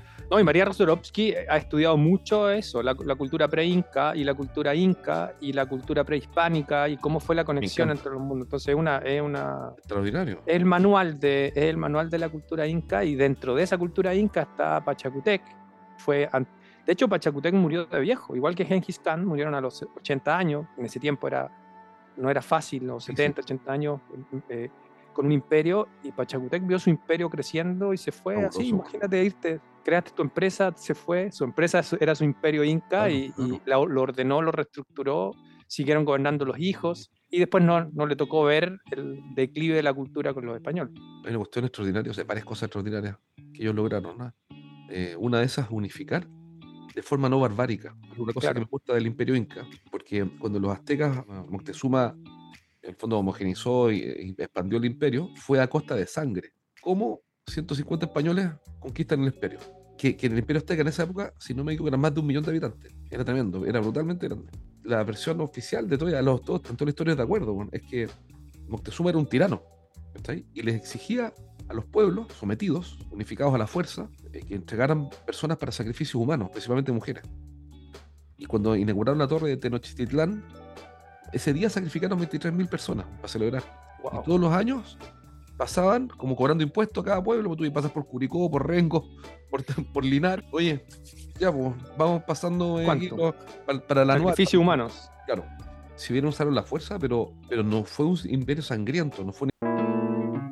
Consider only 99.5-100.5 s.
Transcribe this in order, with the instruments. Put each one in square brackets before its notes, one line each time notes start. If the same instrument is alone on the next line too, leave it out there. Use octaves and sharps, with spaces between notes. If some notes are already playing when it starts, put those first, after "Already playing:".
[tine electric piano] A#2 E4
[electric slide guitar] A3
C#3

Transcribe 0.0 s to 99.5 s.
No, y María Rosorovsky ha estudiado mucho eso, la, cultura pre-inca y la cultura inca y la cultura prehispánica y cómo fue la conexión entre los mundos. Entonces una, es una... Extraordinario. el manual, de, el manual de la cultura inca y dentro de esa cultura inca está Pachacutec. Fue, de hecho, Pachacutec murió de viejo, igual que Genghis Khan, murieron a los 80 años. En ese tiempo era, no era fácil, los 70, 80 años. Eh, con un imperio y Pachacutec vio su imperio creciendo y se fue así. Imagínate irte creaste tu empresa, se fue, su empresa era su imperio inca y, lo ordenó, lo reestructuró, siguieron gobernando los hijos y después no, no le tocó ver el declive de la cultura con los españoles. Hay una cuestión extraordinaria, o sea, varias cosas extraordinarias que ellos lograron. ¿no? Eh, una de esas, unificar de forma no barbárica. Es una cosa que me gusta del imperio inca, porque cuando los aztecas, Moctezuma, en el fondo homogenizó y expandió el imperio, fue a costa de sangre. ¿Cómo 150 españoles conquistan el imperio. Que, que, el imperio azteca en esa época, si no me equivoco, eran más de un millón de habitantes. Era tremendo, era brutalmente grande. La versión oficial de todos, los, todos, tanto la historia de acuerdo, es que Moctezuma era un tirano. Y les exigía a los pueblos sometidos, unificados a la fuerza, eh, que entregaran personas para sacrificios humanos, principalmente mujeres. Y cuando inauguraron la torre de Tenochtitlán, ese día sacrificaron 23.000 personas para celebrar. Y todos los años pasaban como cobrando impuestos a cada pueblo, pues tú pasas por Curicó, por Rengo, por, por Linar. Oye, ya, pues vamos pasando eh, para, la Sacrificios humanos. Claro. Si bien usaron la fuerza, pero, pero no fue un imperio sangriento, no fue un